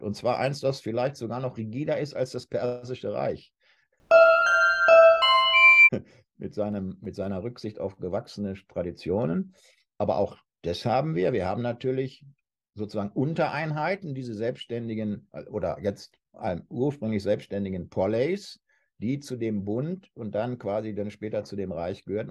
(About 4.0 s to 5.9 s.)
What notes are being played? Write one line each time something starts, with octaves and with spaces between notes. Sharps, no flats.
E5 F6
G6
E5
C6 F#7
D7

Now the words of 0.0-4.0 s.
Und zwar eins, das vielleicht sogar noch rigider ist als das Persische Reich.